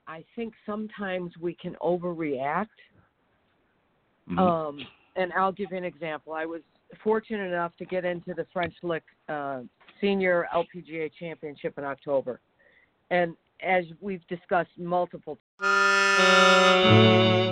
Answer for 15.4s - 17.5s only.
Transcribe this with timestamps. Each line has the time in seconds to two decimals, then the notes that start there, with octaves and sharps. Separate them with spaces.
15.62 G3 D#6 F6
16.18 F#3
16.83 A2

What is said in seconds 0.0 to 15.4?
I think sometimes we can overreact. Mm-hmm. Um, and I'll give you an example. I was fortunate enough to get into the French Lick uh, Senior LPGA Championship in October. And as we've discussed multiple